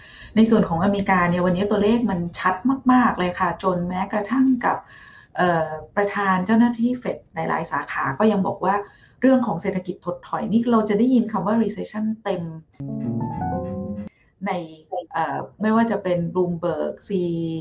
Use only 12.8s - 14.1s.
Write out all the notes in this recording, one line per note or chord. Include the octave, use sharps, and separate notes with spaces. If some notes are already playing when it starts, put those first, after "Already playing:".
Already playing: C#3
A3
A#2
D#3 A5
G#5
F2 F#5
F#3 C5
G2
G#3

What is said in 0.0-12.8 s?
ในส่วนของอเมริกาเนี่ยวันนี้ตัวเลขมันชัดมาก ๆ เลยค่ะ จนแม้กระทั่งกับประธานเจ้าหน้าที่เฟดหลาย ๆ สาขาก็ยังบอกว่า เรื่องของเศรษฐกิจถดถอยนี่เราจะได้ยินคำว่า recession เต็ม